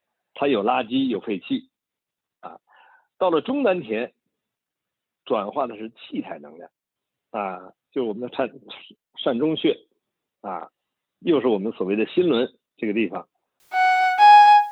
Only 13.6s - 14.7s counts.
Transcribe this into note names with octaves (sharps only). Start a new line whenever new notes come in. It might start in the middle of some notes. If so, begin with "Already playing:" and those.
F#5
G#5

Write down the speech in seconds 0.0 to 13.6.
它有垃圾有废气，啊，到了中丹田，转化的是气态能量，啊，就是我们的膻膻中穴，啊，又是我们所谓的心轮这个地方，